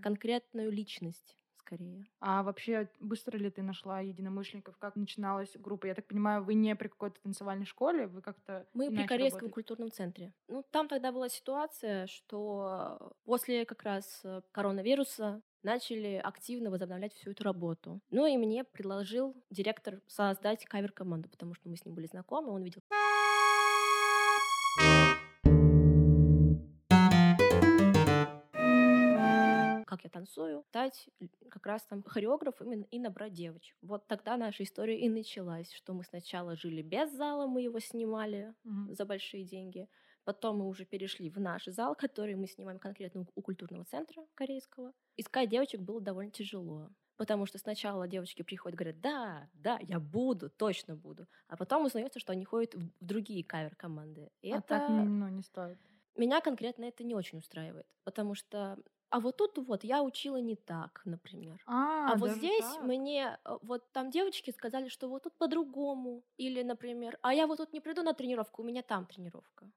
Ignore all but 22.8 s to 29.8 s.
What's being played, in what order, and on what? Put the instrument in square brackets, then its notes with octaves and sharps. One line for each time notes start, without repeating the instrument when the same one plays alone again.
[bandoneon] G#4 G#5 [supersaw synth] C#6
[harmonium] D#2 D#3 [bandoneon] C3 [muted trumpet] D#4
[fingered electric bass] D#2 D3
[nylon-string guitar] F#3
F3
B4
F2
E4
G3
D#3
D3
[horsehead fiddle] B3 D#5
A3 G5